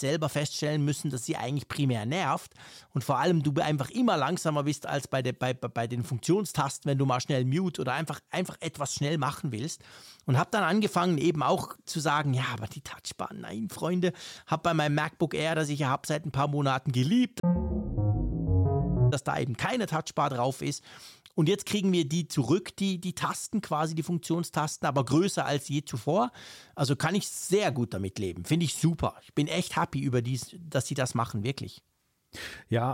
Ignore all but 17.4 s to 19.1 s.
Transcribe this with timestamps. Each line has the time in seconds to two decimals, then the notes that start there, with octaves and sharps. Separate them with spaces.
17.43 F3
17.55 D2
17.70 C#2
17.85 D#1
17.97 G#2
18.14 G1
18.31 A1
18.47 F#2
18.65 C#3
18.80 A#1
18.96 B2